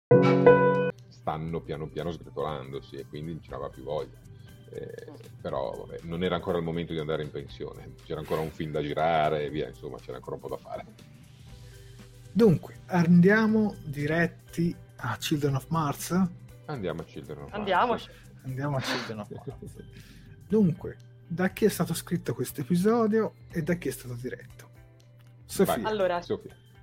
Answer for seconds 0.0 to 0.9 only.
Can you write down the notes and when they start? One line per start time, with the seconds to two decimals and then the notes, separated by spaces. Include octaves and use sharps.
0.11 C#3 F#3 B4
0.46 B4